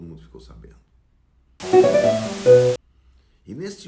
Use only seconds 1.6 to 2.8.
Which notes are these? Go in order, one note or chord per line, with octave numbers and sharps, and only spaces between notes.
F#2
F#4
E3 G3 C#5
D5
A2 E5
G3
B2 B4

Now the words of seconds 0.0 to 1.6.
mundo ficou sabendo.